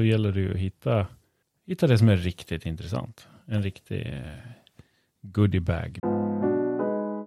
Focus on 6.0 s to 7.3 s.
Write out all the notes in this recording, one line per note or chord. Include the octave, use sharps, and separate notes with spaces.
G#2 F3 B3
B2 F#3 D4 F#4
G#3 D#4 G#4 B4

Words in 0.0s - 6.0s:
då gäller det ju att hitta, hitta det som är riktigt intressant. En riktig eh, goodiebag